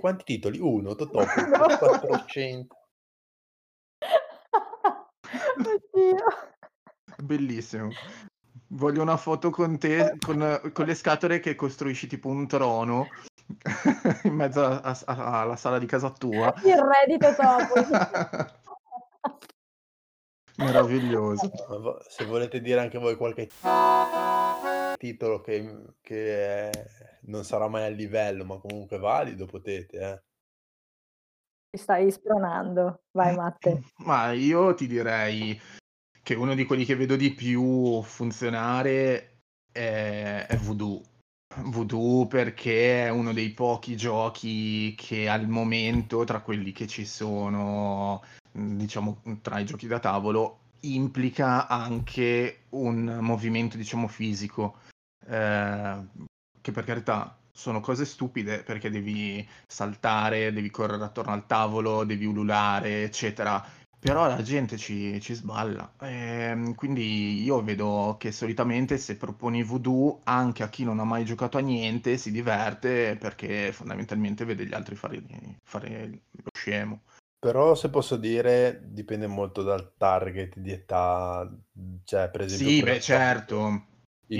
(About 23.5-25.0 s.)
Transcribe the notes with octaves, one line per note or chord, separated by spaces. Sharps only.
F#3 B3 E4
F#3 B3 E4
C#4 F#4 C#5 F#5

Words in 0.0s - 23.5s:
quanti titoli? Uno, Totopoli. No. 400. Oddio. Bellissimo. Voglio una foto con te con, con le scatole che costruisci tipo un trono in mezzo a- a- alla sala di casa tua. Il re di Totopoli. Meraviglioso. Se volete dire anche voi qualche